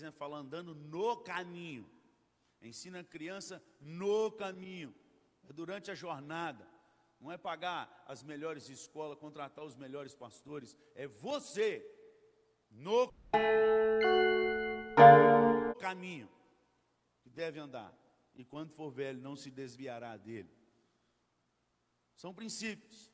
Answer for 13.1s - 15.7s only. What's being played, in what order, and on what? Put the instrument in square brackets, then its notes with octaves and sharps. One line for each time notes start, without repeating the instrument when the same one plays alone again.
[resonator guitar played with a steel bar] A3 G#5
[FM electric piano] F#4 F#6 C7
[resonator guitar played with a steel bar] D3 D5 F5 [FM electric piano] A#3 G#4 A#4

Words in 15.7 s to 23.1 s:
caminho que deve andar. E quando for velho, não se desviará dele. São princípios